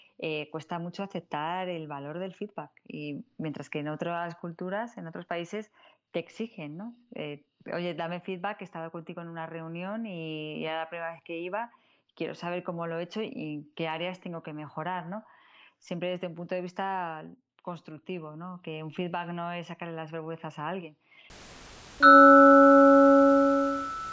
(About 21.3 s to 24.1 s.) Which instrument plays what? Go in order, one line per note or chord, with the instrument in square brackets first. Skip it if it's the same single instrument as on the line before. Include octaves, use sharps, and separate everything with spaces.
[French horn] C#4 [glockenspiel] E6 F#6